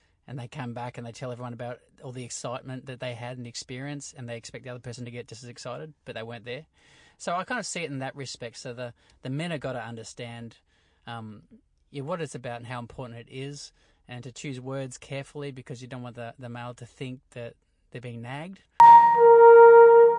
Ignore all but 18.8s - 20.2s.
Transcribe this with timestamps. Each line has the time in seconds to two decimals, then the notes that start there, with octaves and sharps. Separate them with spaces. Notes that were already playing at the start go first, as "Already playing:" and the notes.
Already playing: A#5
19.17 A#4